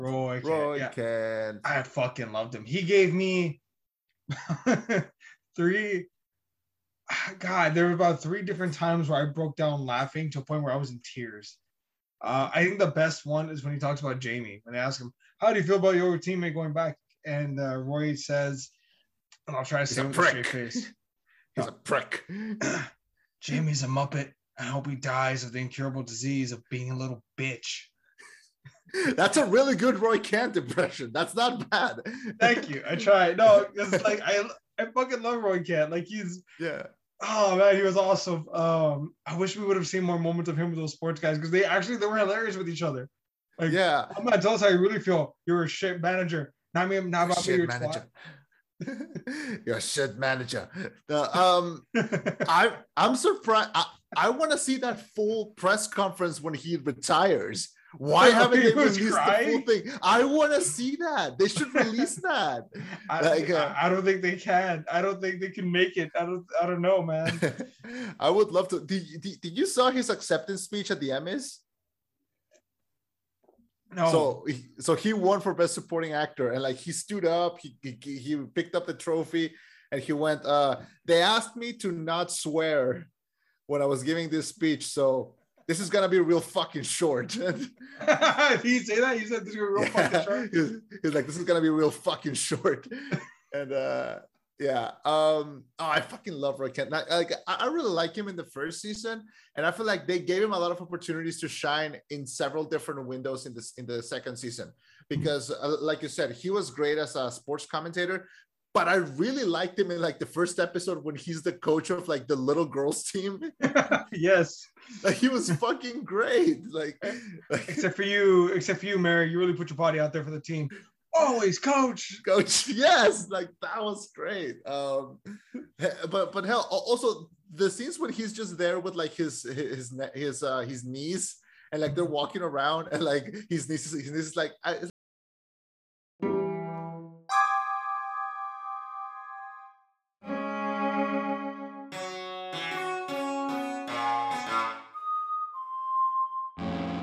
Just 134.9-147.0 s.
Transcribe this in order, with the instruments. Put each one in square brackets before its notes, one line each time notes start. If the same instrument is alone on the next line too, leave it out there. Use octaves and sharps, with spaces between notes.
[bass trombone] E3 [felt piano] G3
[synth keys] G5 C6 D6 D#6 G#6
[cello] G#3 C#4
[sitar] F#3
E3
F#4
C#4
B3
A#2
B3
A2
[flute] D#6
C6
[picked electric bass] F2 A2 [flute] C#4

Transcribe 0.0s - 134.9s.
Roy Kent. Roy yeah. Kent. I fucking loved him. He gave me three. God, there were about three different times where I broke down laughing to a point where I was in tears. Uh, I think the best one is when he talks about Jamie. When they ask him, "How do you feel about your teammate going back?" and uh, Roy says, and I'll try to say a with a straight prick. face, He's a prick. "Jamie's a muppet. I hope he dies of the incurable disease of being a little bitch." That's a really good Roy Kent impression. That's not bad. Thank you. I tried. No, it's like I I fucking love Roy Kent. Like he's Yeah. Oh man, he was awesome. Um, I wish we would have seen more moments of him with those sports guys because they actually they were hilarious with each other. Like, Yeah. I'm gonna tell us how you really feel. You're a shit manager. Not me. Not about me. Shit You're manager. You're a shit manager. The, um, I I'm surprised. I, I want to see that full press conference when he retires. Why Oh, haven't they released the crying? full thing? I want to see that. They should release that. I, Like, uh, I, don't think they can. I don't think they can make it. I don't. I don't know, man. I would love to. Did, did, did you saw his acceptance speech at the Emmys? No. So, he- so he won for best supporting actor, and like he stood up, he he, he picked up the trophy, and he went. Uh, they asked me to not swear when I was giving this speech, so this is gonna be real fucking short. Did he say that? He said this is real fucking short. he, was, he was like, "This is gonna be real fucking short," and uh, yeah, um, oh, I fucking love Roy Kent. Like, I really like him in the first season, and I feel like they gave him a lot of opportunities to shine in several different windows in this in the second season. Because, uh, like you said, he was great as a sports commentator, but I really liked him in like the first episode when he's the coach of like the little girls team. yes. Like he was fucking great. Like, like Except for you, except for you, Mary. You really put your body out there for the team. Always, coach. coach, yes, like that was great. Um, but but hell, also the scenes when he's just there with like his his his uh his niece. And like they're walking around, and like his niece, is- his niece is like, it's